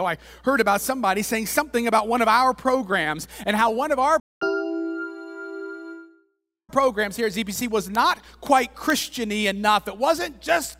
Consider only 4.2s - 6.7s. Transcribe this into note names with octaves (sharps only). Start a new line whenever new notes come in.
E4 G4 F6